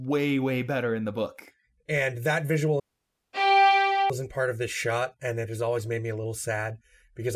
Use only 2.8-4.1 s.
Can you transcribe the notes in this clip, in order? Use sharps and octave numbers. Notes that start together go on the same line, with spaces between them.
G4